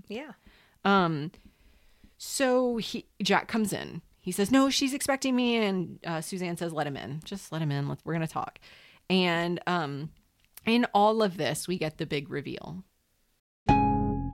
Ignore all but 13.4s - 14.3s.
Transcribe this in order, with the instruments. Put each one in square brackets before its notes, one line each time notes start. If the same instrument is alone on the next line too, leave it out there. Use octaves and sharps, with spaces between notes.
[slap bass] F1 F2 C#4 [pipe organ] G#2 G#3 [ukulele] G#5